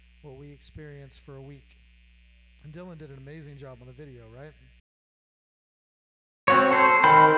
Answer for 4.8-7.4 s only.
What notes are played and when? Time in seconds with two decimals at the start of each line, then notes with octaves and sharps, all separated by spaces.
6.48 C4 F#4 C#5
6.71 A4 C5
7.04 D#3 A#4 G5 B5 G6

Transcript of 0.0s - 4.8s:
what we experienced for a week. And Dylan did an amazing job on the video, right?